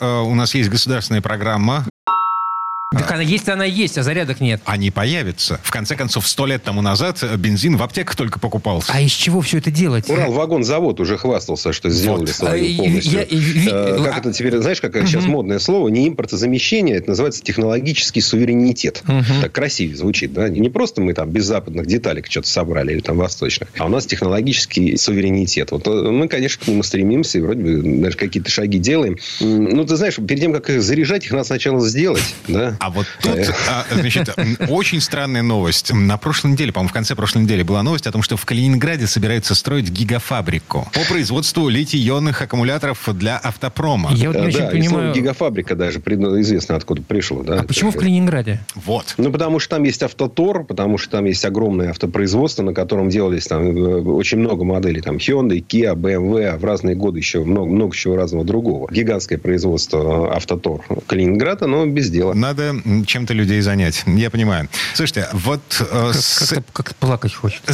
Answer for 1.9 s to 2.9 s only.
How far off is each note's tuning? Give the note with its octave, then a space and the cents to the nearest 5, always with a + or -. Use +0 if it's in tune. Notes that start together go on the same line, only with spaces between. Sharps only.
A#5 +0 C#6 +0 E6 +0